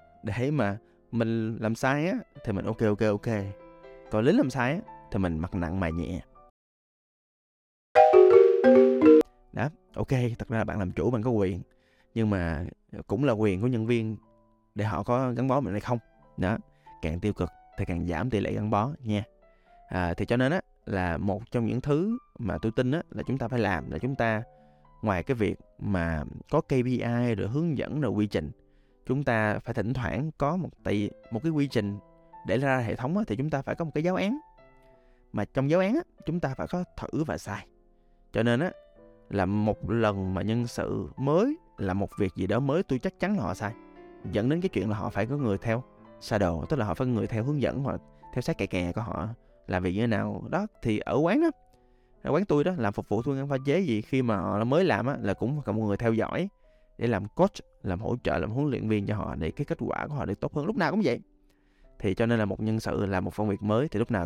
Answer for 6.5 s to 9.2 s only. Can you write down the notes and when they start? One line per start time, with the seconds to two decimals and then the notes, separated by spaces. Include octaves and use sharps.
7.95 B4 D#5 F#5 G5
8.13 F#4 G#4
8.30 G4 A#4
8.64 B3 C5
8.75 G4
9.02 D#4 A#4